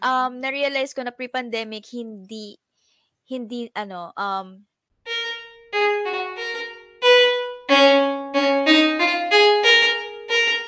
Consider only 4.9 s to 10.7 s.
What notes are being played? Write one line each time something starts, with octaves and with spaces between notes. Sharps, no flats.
A#4
G#4
F#4
A#4
B4
C#4
C#4
D#4
F4
G#4
A#4
A#4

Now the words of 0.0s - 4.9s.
um, na-realize ko na pre-pandemic, hindi, hindi, ano, um,